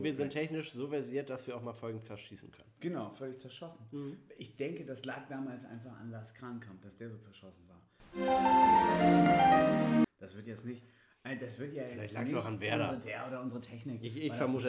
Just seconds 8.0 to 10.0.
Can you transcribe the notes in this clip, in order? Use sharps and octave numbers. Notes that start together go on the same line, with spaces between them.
G3 C4 F4 C5
G5
A5
F3 A3 D4 F4 A#4 A5
A#5
D#5
F5
D#3 G3 C4 G4 F5
F5
G5
D#5
D#3 A#3 D#4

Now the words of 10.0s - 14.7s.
Das wird jetzt nicht. äh, Das wird ja Vielleicht jetzt lag's nicht auch an Werder. Unsere, der oder unsere Technik. Ich- ich vermute,